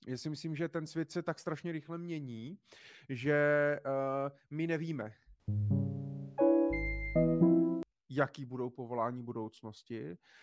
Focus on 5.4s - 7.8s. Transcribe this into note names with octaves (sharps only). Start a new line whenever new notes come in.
G#2
C#3 G3
D4 E4 B4 C#5 G#5
G#1 C7
E3 B3 D#5
F3 C4 E4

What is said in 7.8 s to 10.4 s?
jaký budou povolání budoucnosti.